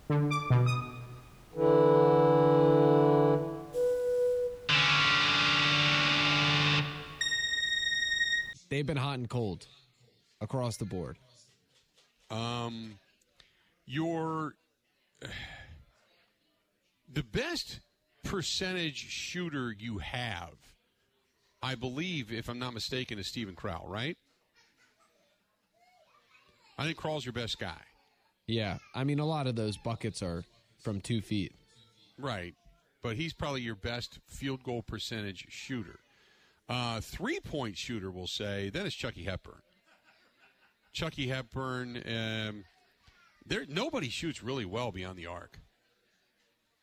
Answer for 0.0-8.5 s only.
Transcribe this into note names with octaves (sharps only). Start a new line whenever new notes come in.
D3
D6
B2
D#6
D3 E3
B4
D3 C#4
A#6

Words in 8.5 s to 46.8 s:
they've been hot and cold across the board. Um, your the best percentage shooter you have, I believe, if I'm not mistaken, is Steven Crowl, right? I think Crowl's your best guy. Yeah, I mean a lot of those buckets are from two feet. Right. But he's probably your best field goal percentage shooter. Uh, three point shooter, we'll say, then it's Chucky Hepburn. Chucky Hepburn, um, there nobody shoots really well beyond the arc.